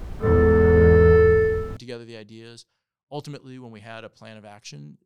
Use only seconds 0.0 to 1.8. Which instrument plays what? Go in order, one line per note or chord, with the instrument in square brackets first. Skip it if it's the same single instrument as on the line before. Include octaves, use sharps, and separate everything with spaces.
[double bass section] E2 G#2 [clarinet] A4